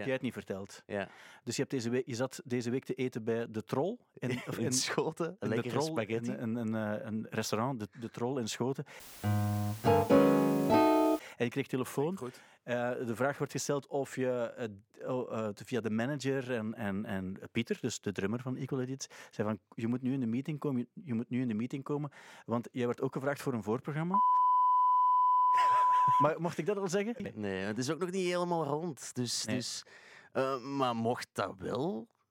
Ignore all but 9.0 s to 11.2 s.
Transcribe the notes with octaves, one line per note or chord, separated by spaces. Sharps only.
G#2
D2 G2 D3 A#4 G#5
D#3 F#3 G#3 C#4 B4
D#4 F#4 A4 E5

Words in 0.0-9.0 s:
jij het niet verteld. Ja. Dus je, hebt deze week, je zat deze week te eten bij De Troll. In, of In Schoten, een de Troll, spaghetti. Een, een, een, een restaurant, de, de Troll in Schoten.